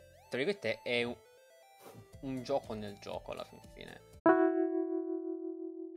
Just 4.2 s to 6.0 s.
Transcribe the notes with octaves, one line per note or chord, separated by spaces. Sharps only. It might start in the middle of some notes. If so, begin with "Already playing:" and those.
E4 F#4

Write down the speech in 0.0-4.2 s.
tra virgolette, è un un gioco nel gioco alla fine.